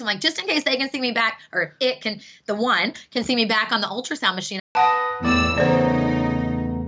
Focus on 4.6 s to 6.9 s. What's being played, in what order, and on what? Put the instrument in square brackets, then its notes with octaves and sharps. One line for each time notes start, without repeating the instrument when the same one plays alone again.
[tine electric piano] B4 D#6 A#6 [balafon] F#5 A5
[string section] E2 E6 [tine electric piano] A2 D5
[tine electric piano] E2 A3 B3 [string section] C#3 D#4 [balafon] C5 D5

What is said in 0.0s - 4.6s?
I'm like, just in case they can see me back, or it can, the one can see me back on the ultrasound machine.